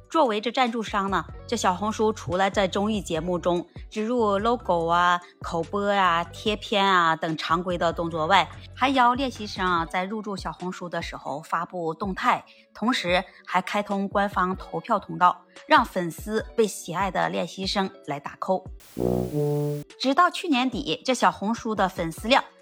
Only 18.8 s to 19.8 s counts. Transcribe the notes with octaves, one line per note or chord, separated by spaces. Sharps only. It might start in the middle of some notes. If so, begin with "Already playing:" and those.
B1
D3